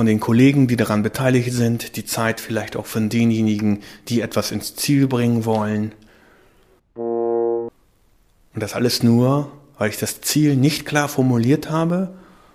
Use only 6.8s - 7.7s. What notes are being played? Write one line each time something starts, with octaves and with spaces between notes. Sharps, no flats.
A#2